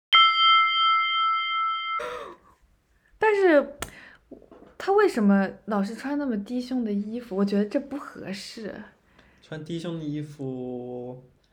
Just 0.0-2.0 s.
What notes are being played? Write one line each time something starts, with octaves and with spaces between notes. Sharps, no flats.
E6 C7 G7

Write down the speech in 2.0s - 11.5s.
但是他为什么老是穿那么低胸的衣服？我觉得这不合适。穿低胸的衣服，